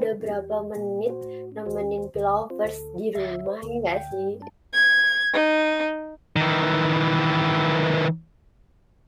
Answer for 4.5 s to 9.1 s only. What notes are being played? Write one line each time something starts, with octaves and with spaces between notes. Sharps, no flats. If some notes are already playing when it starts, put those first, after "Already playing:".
G#6
D#4
D#3 E3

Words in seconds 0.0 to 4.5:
udah berapa menit nemenin pilovers di rumah ya nggak sih?